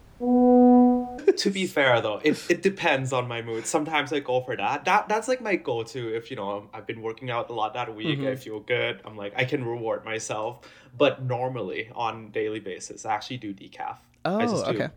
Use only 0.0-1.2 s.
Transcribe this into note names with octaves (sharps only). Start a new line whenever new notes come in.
B3